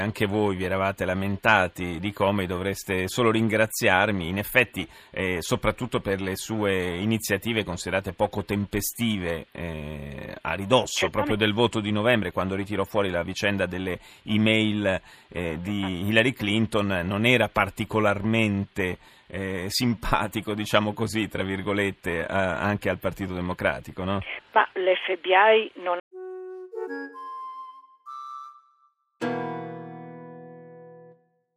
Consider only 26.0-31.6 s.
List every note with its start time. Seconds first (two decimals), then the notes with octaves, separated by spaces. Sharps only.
26.11 F#4
26.72 F#4 A4 A#4
26.88 C#4 A#4 G#6
27.12 C6
28.07 D6 E6
29.21 B2 E3 A#3 B3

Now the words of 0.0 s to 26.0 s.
anche voi vi eravate lamentati di come dovreste solo ringraziarmi, in effetti eh, soprattutto per le sue iniziative considerate poco tempestive eh, a ridosso proprio del voto di novembre quando ritirò fuori la vicenda delle email eh, di Hillary Clinton non era particolarmente eh, simpatico, diciamo così, tra virgolette, anche al Partito Democratico, no? Ma l'FBI non